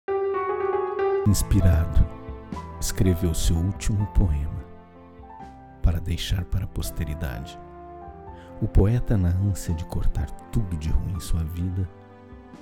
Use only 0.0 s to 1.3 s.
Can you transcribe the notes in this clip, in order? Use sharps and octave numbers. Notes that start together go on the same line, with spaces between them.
G4
F#4
G#4
G4
G#4
G4